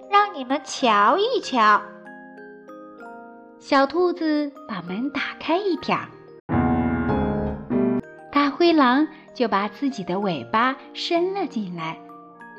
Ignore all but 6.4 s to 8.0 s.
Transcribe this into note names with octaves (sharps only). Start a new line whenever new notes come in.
B1 E2 A#2 C#3 E3
D1 C#2 D3 G#3 C4 G#5
B2 G3 A3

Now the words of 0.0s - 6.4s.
让你们瞧一瞧，小兔子把门打开一点儿，